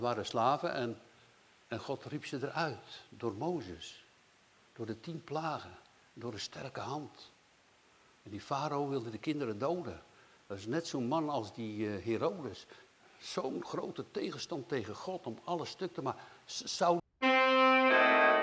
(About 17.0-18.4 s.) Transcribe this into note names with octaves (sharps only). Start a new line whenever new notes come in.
C4
A2 A3 A#3 D#4 E4 F#4